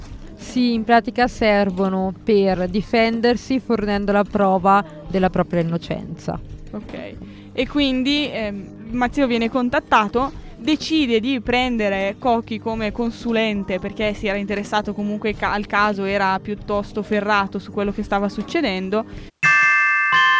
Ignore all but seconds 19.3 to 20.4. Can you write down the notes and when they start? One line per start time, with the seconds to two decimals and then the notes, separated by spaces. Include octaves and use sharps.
19.43 D6 G6 A6 C7 E7
19.63 C7
20.12 C6 A6 G7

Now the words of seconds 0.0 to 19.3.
Sì, in pratica servono per difendersi fornendo la prova della propria innocenza. Ok, e quindi ehm, Matteo viene contattato decide di prendere Cocchi come consulente perché si era interessato comunque ca- al caso, era piuttosto ferrato su quello che stava succedendo